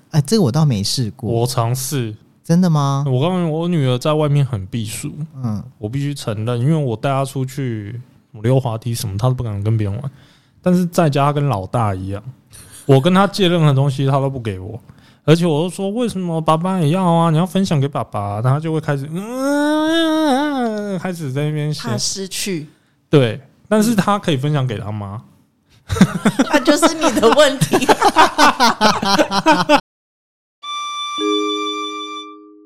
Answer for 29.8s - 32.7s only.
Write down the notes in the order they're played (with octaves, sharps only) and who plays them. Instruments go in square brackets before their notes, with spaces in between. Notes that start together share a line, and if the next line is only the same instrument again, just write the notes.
[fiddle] D6
[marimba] D#4 G#4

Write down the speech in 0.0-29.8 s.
哎，这个我倒没试过，我尝试，真的吗？我告诉你，我女儿在外面很避暑，嗯，我必须承认，因为我带她出去我溜滑梯什么，她都不敢跟别人玩。但是在家她跟老大一样，我跟她借任何东西，她都不给我。而且我都说为什么爸爸也要啊？你要分享给爸爸，然后她就会开始嗯，开始在那边写怕失去，对，但是她可以分享给她妈，那就是你的问题。